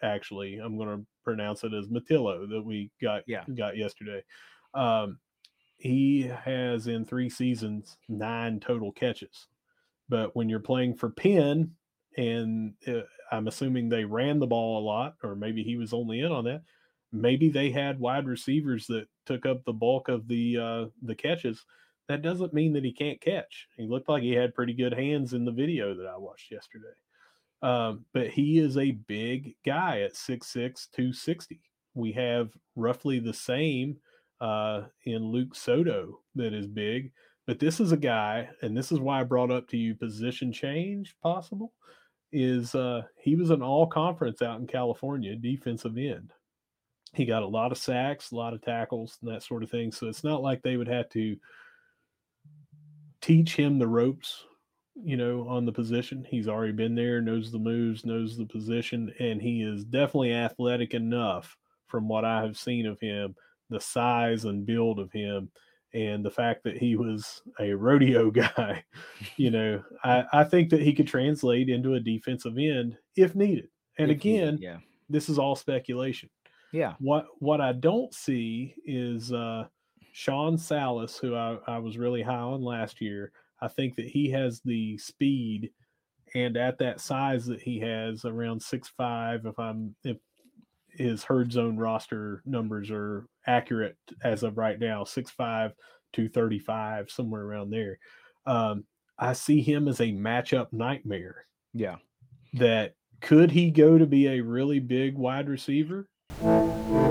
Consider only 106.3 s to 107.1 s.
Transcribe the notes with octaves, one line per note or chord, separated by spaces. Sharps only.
A2 E3 A3
C3 D#3 A3 E4